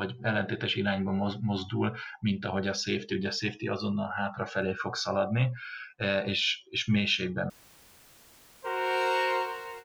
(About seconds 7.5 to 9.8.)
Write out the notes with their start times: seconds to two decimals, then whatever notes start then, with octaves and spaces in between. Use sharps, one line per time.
8.65 F#4 A#4 C5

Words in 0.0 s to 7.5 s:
vagy ellentétes irányban mozdul, mint ahogy a safety, ugye a safety azonnal hátrafelé fog szaladni, e, és, és mélységben,